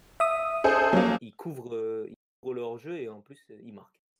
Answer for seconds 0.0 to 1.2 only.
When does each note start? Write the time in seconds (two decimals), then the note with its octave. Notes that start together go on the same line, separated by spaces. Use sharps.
0.20 E5 D#6
0.64 G#4 A4 C5
0.93 F#3 A#3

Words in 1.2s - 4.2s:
Il couvre, euh, il couvre le hors-jeu et en plus, il marque.